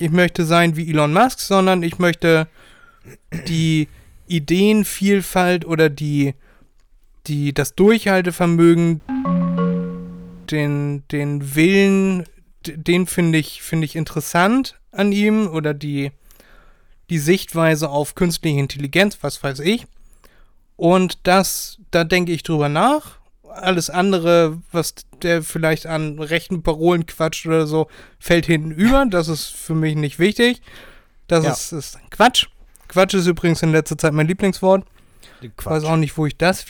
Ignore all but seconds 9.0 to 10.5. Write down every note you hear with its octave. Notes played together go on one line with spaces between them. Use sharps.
C4
F3
F3
F3 A#4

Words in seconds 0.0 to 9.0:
ich möchte sein wie Elon Musk, sondern ich möchte die Ideenvielfalt oder die, die, das Durchhaltevermögen,